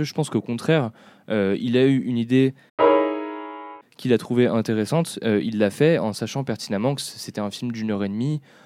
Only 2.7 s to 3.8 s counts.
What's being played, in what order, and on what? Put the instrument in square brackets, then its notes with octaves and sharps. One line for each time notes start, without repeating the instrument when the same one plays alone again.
[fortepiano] D#4 E4 G#4 A#4 C#5 B5